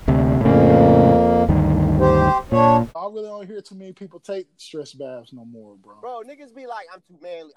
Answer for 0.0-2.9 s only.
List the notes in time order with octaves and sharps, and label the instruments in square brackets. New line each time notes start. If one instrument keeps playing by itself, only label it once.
[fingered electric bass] D2 C3
[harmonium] F2 A#3 [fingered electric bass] A2 C#3
[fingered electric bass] D2 G2 D#3
[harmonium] G4 C5
[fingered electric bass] A#2 [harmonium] D4 C#5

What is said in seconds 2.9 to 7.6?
I really don't hear too many people take stress baths no more, bro. Bro, niggas be like, I'm too manly.